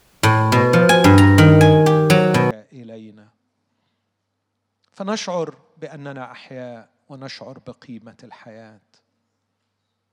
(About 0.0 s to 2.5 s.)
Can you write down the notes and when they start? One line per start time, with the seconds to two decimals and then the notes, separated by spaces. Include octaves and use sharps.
0.23 A2
0.52 B2
0.73 F3
0.89 G#5
1.04 G2
1.18 A#5
1.38 D#3
1.61 G#5
1.86 G4
2.10 F#3
2.34 B2